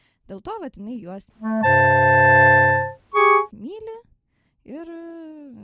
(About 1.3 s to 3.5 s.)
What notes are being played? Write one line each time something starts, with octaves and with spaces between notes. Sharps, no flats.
A3
G2 C3 C5 A5
G4 G#4 G#5 C#6